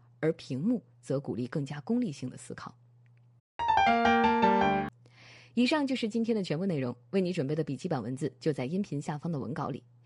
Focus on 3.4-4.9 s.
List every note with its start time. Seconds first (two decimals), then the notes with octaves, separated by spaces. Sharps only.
3.59 A#5
3.68 A5
3.77 G5
3.86 A#3 F5
4.05 A#3 G5
4.24 A#3 A5
4.42 G3 A5
4.61 D2 G5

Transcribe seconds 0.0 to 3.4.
而屏幕则鼓励更加功利性的思考。